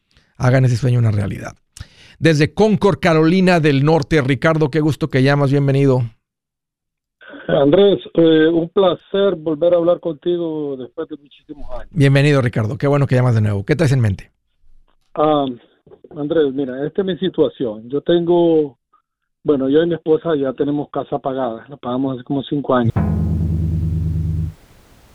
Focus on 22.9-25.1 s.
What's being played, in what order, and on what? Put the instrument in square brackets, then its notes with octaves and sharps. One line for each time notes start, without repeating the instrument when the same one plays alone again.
[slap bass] G#1 E2 G#3